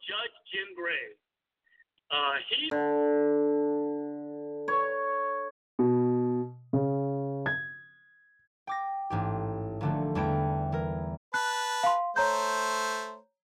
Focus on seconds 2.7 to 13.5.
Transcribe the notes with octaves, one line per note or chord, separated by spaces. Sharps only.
D3
C#5
B2
C#3
G#6
G5 D6 A#6
A1 G#2 G4
A#1 D3 A3
E2 G3 A3 E4 G5 D7
E3 A#4
B4 A5 F#6
F5 C6
A3 C5 C#5 A#5 G6